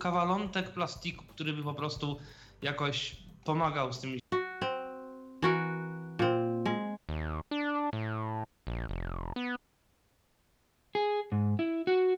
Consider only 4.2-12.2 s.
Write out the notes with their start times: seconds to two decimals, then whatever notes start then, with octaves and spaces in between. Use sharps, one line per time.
4.32 F#4
4.61 C4
5.42 E3 F#4 A#4
6.19 A#2 C4
6.66 G#3
7.09 D#2
7.51 D4
7.93 A2
8.67 A#1
8.89 F1
9.36 B3
10.95 G#4
11.32 G#2
11.59 E4
11.87 F#4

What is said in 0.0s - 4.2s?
kawalątek plastiku, który by po prostu jakoś pomagał z tymi